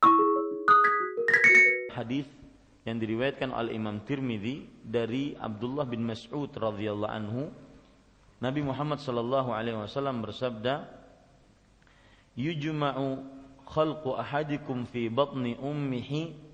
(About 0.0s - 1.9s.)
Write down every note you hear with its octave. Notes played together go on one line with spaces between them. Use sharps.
E4 C#6 E6
G#4
C#5
D#4
G#4 D#6 F#6
G#4 G#6 B6
F#4
A#4
A#6
B4 G#6 B6
A#6 C#7
F#4
A#6 C#7
B4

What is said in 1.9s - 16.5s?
hadis yang diriwayatkan oleh Imam Tirmidzi dari Abdullah bin Mas'ud radhiyallahu anhu Nabi Muhammad sallallahu alaihi wasallam bersabda yujma'u khalqu ahadikum fi batni ummihi